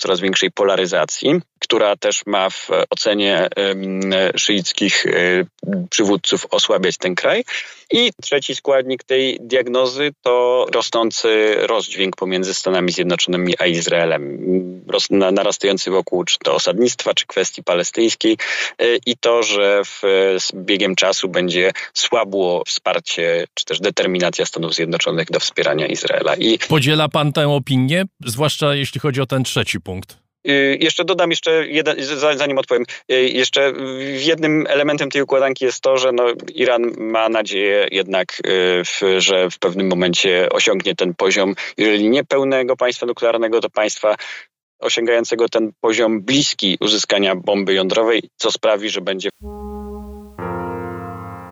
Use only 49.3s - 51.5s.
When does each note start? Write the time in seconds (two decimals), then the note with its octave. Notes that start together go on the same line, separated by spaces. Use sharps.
49.41 C2 G#3
50.38 F2 G#2 F4 A#4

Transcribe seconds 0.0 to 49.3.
coraz większej polaryzacji, która też ma w ocenie szyickich y, przywódców osłabiać ten kraj. I trzeci składnik tej diagnozy to rosnący rozdźwięk pomiędzy Stanami Zjednoczonymi a Izraelem. Narastający wokół czy to osadnictwa, czy kwestii palestyńskiej y, i to, że w, z biegiem czasu będzie słabło wsparcie, czy też determinacja Stanów Zjednoczonych do wspierania Izraela. I Podziela pan tę opinię, zwłaszcza jeśli chodzi o ten trzeci punkt? Y, jeszcze dodam jeszcze, jeden, zanim odpowiem, y, jeszcze jednym elementem tej układanki jest to, że no, Iran ma nadzieję jednak, y, że w pewnym momencie osiągnie ten poziom, jeżeli nie pełnego państwa nuklearnego, to państwa osiągającego ten poziom bliski uzyskania bomby jądrowej, co sprawi, że będzie